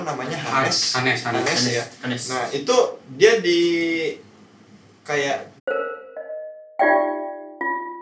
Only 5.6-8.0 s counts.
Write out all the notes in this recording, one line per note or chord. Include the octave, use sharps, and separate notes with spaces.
A#4 C5
D#5
D#4 F4 G4 D5 E5 G5
F4